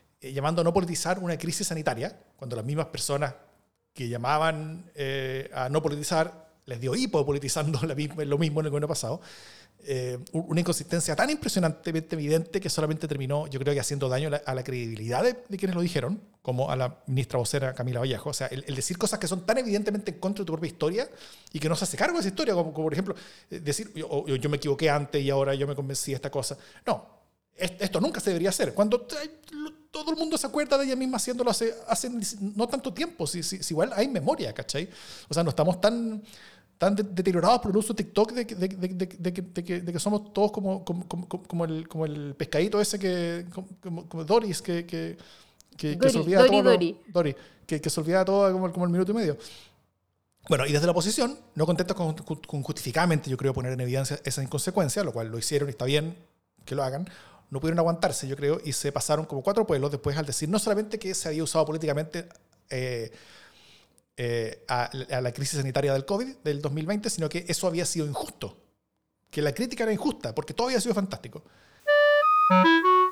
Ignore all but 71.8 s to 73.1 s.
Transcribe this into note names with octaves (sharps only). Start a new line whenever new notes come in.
D5
D#6
F#3
E4
F#4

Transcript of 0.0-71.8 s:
eh, llamando a no politizar una crisis sanitaria, cuando las mismas personas que llamaban eh, a no politizar les dio hipo politizando lo mismo, lo mismo en el gobierno pasado. Eh, una inconsistencia tan impresionantemente evidente que solamente terminó, yo creo que haciendo daño a la, credibilidad de, de, quienes lo dijeron, como a la ministra vocera Camila Vallejo. O sea, el, el, decir cosas que son tan evidentemente en contra de tu propia historia y que no se hace cargo de esa historia, como, como por ejemplo eh, decir, yo, yo, me equivoqué antes y ahora yo me convencí de esta cosa. No, esto nunca se debería hacer. Cuando todo el mundo se acuerda de ella misma haciéndolo hace, hace no tanto tiempo, si, si, si igual hay memoria, ¿cachai? O sea, no estamos tan tan deteriorados por el uso de TikTok de, de, de, de que, somos todos como, como, como, como, el, como el pescadito ese que, como, Doris, que, que, que, Dory, se olvida Dory, todo. Dory. Dory, que, que se olvida todo como, como el minuto y medio. Bueno, y desde la oposición, no contentos con, con, con, justificadamente, yo creo, poner en evidencia esa inconsecuencia, lo cual lo hicieron y está bien que lo hagan, no pudieron aguantarse, yo creo, y se pasaron como cuatro pueblos después al decir no solamente que se había usado políticamente eh, eh, a, a, la crisis sanitaria del COVID del 2020, sino que eso había sido injusto. Que la crítica era injusta, porque todo había sido fantástico.